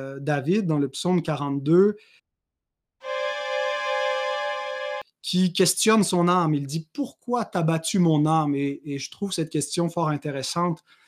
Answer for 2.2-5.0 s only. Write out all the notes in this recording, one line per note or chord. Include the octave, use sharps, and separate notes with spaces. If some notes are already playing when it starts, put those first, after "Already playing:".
C5 D5 G#5